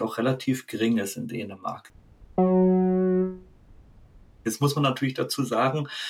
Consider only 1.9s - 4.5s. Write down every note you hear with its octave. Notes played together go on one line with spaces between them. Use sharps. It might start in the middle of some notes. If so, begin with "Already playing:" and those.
F#3